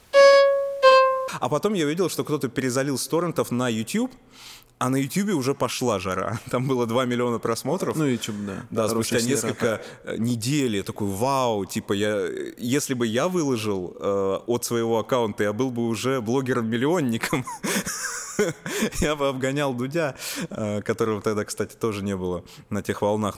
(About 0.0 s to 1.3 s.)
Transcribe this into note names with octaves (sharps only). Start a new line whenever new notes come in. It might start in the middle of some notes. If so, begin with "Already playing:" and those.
C#5
C5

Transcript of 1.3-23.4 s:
А потом я увидел, что кто-то перезалил с торрентов на YouTube, а на Ютубе уже пошла жара. Там было 2 миллиона просмотров. Ну, YouTube, да. Да, спустя несколько э, недель я такой, вау, типа, я, если бы я выложил э, от своего аккаунта, я был бы уже блогером-миллионником. Я бы обгонял Дудя, э, которого тогда, кстати, тоже не было на тех волнах.